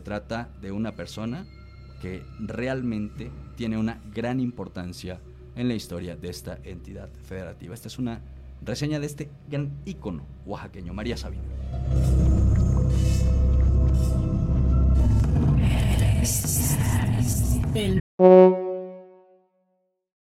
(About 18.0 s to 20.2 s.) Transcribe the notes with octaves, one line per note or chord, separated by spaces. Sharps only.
F#3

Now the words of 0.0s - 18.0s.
trata de una persona que realmente tiene una gran importancia en la historia de esta entidad federativa. Esta es una reseña de este gran ícono oaxaqueño, María Sabina. El